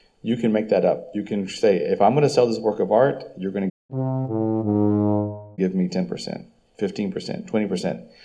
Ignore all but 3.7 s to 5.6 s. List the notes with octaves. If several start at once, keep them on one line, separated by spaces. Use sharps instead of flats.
C3
A2
G#2